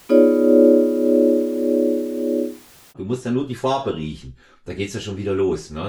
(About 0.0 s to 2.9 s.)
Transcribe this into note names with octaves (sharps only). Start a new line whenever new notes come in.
B3 D#4 F4 G#4 C#5 D5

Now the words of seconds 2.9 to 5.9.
Du musst ja nur die Farbe riechen. Da geht's ja schon wieder los. Ne?